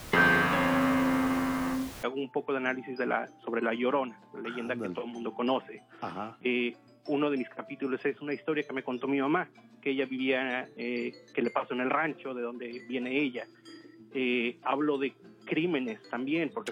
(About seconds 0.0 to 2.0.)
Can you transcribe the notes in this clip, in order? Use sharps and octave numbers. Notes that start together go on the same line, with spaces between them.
G1 F2 G#4 G6
C4 C#5